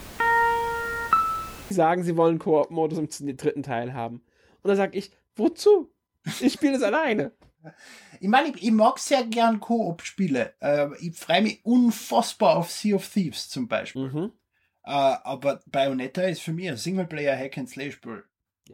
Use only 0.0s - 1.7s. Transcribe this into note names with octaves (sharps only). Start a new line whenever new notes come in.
A#4
E6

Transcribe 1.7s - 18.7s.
sagen, sie wollen Koop-Modus im dritten Teil haben. Und dann sage ich, wozu? Ich spiele es alleine. Ich meine, ich, ich, mag sehr gern Koop-Spiele. Äh, ich freue mich unfassbar auf Sea of Thieves zum Beispiel. Mhm. Äh, aber Bayonetta ist für mich ein Singleplayer-Hack-and-Slay-Spiel.